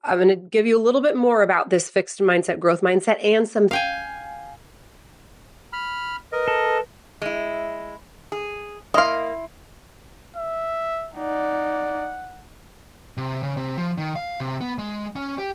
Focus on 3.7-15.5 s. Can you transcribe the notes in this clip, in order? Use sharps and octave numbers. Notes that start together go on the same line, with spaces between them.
F5 G5 G#5
B5 F6
A#4 B4 D#5
A4
G#3 E4
G#4
A#3 E4 D#5 F5 C6
E5
D#4 D5 F#5
C3
C#3
C3
F3
D#3
F5
C3
B3
G#3
C#4
G4